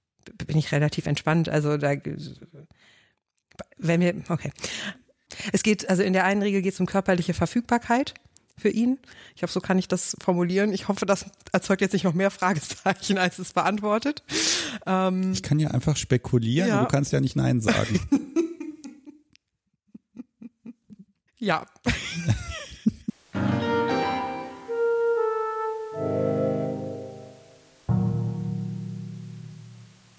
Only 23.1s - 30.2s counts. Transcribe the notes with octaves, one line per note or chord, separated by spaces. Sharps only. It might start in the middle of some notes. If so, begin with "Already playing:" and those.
G2 B2 C#4 D#4
A#3 D4
A#4
E3 C4 G4 G5
E2 B5
A#4
A4
G#2 C3 D#3 E5
A#2 D#3 F#3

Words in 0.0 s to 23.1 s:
bin ich relativ entspannt. Also da wenn wir okay. Es geht also in der einen Regel geht es um körperliche Verfügbarkeit für ihn. Ich hoffe, so kann ich das formulieren. Ich hoffe, das erzeugt jetzt nicht noch mehr Fragezeichen, als es beantwortet. Ähm, Ich kann ja einfach spekulieren, Ja. du kannst ja nicht Nein sagen. Ja.